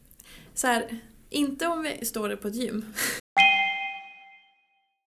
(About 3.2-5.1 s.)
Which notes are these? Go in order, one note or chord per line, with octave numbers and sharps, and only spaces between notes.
G5 C7 D#7 G7